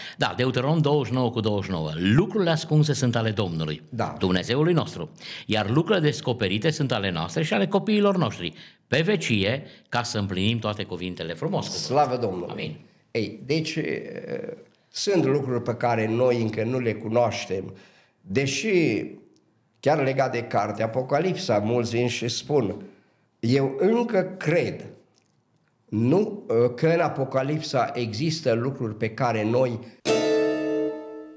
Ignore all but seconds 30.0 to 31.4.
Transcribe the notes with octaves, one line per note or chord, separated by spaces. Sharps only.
D2 D#4 A4 E5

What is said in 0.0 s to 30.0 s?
Da, Deuteronom 29 cu 29. Lucrurile ascunse sunt ale Domnului, Da. Dumnezeului nostru, iar lucrurile descoperite sunt ale noastre și ale copiilor noștri, pe vecie, ca să împlinim toate cuvintele frumos. cuvânt. Slavă Domnului! Amin. Ei, deci e, sunt lucruri pe care noi încă nu le cunoaștem, deși chiar legat de carte Apocalipsa, mulți vin și spun, eu încă cred nu, că în Apocalipsa există lucruri pe care noi